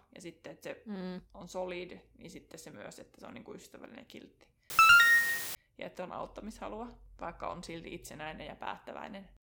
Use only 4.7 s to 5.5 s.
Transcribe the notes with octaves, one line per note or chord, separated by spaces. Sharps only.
E6
F6
A#6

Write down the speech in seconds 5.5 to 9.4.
ja että on auttamishalua, vaikka on silti itsenäinen ja päättäväinen.